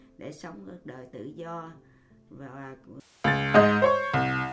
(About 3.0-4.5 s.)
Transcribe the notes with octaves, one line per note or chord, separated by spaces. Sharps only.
C#2 A6
G#2 G#3 D#5 G6
C5 C#5 C#6
C2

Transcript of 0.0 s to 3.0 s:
để sống cuộc đời tự do. Và